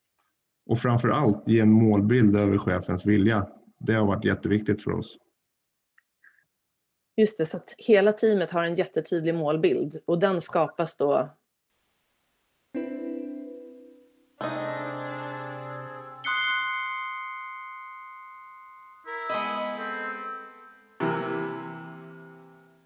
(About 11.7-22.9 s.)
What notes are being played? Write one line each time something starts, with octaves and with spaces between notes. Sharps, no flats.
C4 D4 E4 B4
C3 A3 C4 D4 D#4 G#4 A4
C6 D#6 F#6 C7 C#7 G7
E4 A#4
G#3 B3 D#5 B5
C4 A4
C3 E3 A#3